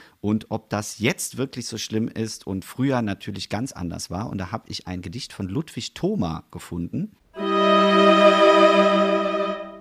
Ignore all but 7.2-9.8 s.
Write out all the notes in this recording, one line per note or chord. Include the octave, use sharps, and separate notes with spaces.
G3 E4 D#5